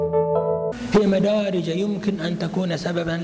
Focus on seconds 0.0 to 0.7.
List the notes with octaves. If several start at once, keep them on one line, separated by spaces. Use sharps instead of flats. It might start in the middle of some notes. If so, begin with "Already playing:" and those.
Already playing: E2 E3 A4 D5
A4 D5
B4 E5